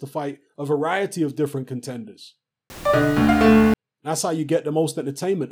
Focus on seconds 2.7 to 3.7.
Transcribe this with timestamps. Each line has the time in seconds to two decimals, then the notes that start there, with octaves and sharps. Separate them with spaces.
2.85 D5
2.93 D3 D#5
3.17 D2
3.29 F5
3.41 A3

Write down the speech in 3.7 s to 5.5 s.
That's how you get the most entertainment,